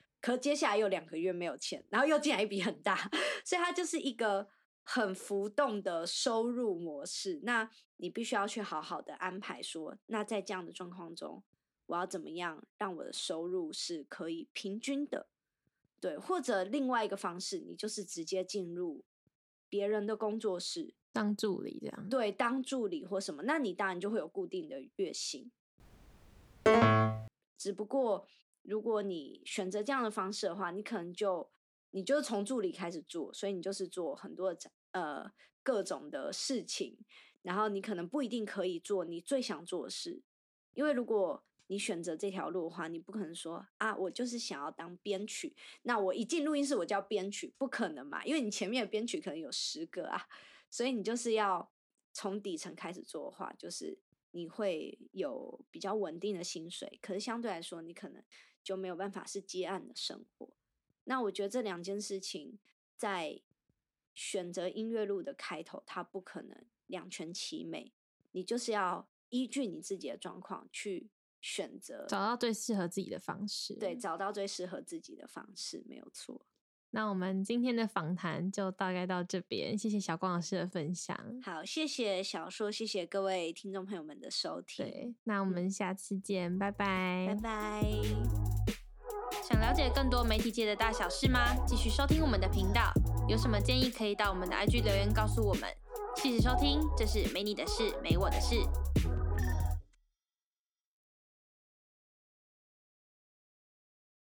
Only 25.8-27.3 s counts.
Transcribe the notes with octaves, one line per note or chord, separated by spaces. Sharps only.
A3
A#3
A2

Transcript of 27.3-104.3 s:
只不过，如果你选择这样的方式的话，你可能就你就从助理开始做，所以你就是做很多的呃各种的事情，然后你可能不一定可以做你最想做的事，因为如果。你选择这条路的话，你不可能说啊，我就是想要当编曲，那我一进录音室我就要编曲，不可能嘛？因为你前面的编曲可能有十个啊，所以你就是要从底层开始做的话，就是你会有比较稳定的薪水，可是相对来说，你可能就没有办法是接案的生活。那我觉得这两件事情在选择音乐路的开头，它不可能两全其美，你就是要依据你自己的状况去。选择找到最适合自己的方式，对，找到最适合自己的方式没有错。那我们今天的访谈就大概到这边，谢谢小光老师的分享。好，谢谢小说，谢谢各位听众朋友们的收听。对，那我们下次见，拜拜，拜拜。想了解更多媒体界的大小事吗？继续收听我们的频道，有什么建议可以到我们的 IG 留言告诉我们。谢谢收听，这是没你的事，没我的事。